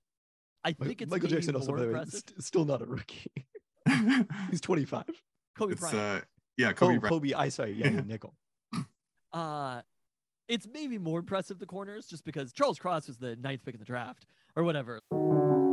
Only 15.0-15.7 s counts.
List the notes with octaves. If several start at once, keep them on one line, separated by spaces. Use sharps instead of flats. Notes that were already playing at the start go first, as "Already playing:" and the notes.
D#3 F#4
D3
C#3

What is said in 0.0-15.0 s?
I think it's Michael Jackson also by the way, st- still not a rookie. He's 25. Coby it's Bryant. uh yeah, Coby oh, Bryant. Coby. I sorry. Yeah, yeah, nickel. Uh, it's maybe more impressive the corners just because Charles Cross was the ninth pick in the draft or whatever.